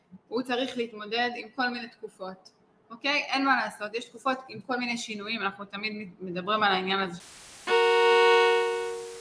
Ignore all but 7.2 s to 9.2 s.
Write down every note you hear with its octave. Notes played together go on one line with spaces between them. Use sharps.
F#4 A#4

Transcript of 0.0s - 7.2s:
הוא צריך להתמודד עם כל מיני תקופות, אוקיי? אין מה לעשות, יש תקופות עם כל מיני שינויים, אנחנו תמיד מדברים על העניין הזה